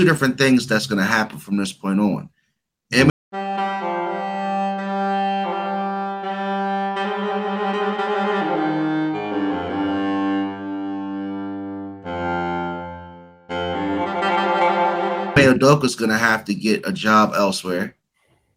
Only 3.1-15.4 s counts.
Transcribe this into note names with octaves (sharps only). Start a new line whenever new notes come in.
G3
G3
F3
G3
G3
F3
G3
G3
G3
G#3
G3
G#3
G3
G#3
G3
G#3
G3
G#3
G3
G#3
G3
G#3
G3
G#3
G3
D#3
F3
D#3
G#2
G2
F2
G2
G2
F2
F2
G2
F3
G3
F3
G3
F3
G3
F3
G3
F3
G3
F3
G3
F3
G3
F3
G3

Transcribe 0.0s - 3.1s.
different things that's going to happen from this point on. Mm-hmm.